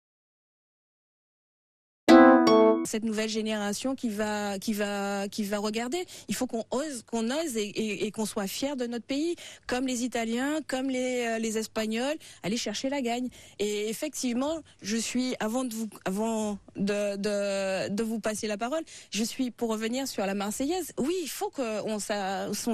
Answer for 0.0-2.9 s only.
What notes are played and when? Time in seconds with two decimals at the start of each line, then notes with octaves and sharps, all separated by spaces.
2.09 B3 C4 E4
2.47 A3 C#6